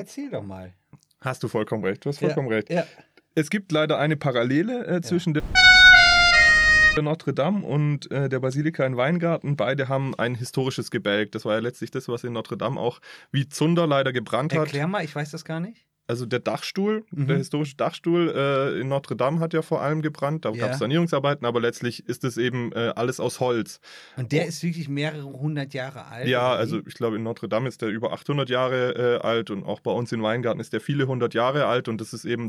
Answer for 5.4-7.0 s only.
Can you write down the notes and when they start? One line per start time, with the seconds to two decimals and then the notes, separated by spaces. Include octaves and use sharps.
5.56 F#5
5.94 F5
6.33 D#5